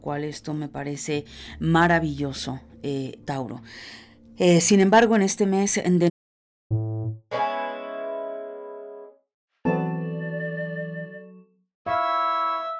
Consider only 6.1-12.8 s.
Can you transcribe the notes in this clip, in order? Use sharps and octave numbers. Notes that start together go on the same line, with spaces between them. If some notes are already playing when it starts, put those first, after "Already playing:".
A2
G#3 B3 C#4 E4
E3 F#3 B3 C4 A4 D5 A5
E4 C#5 E5 F5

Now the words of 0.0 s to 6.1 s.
cual esto me parece maravilloso, eh, Tauro. Eh, sin embargo, en este mes de